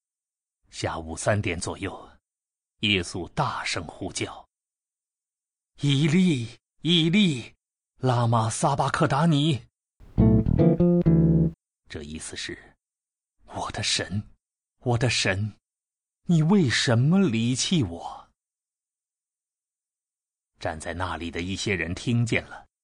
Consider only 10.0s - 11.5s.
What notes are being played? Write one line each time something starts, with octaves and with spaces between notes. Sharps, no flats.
B1 A2 A3
D#1
D3 E3 F3 A#3
F3
D2 E3